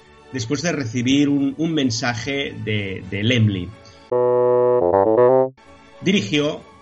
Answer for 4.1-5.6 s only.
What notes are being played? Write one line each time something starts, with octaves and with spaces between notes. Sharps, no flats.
B2
F2
G2
A2
B2
C3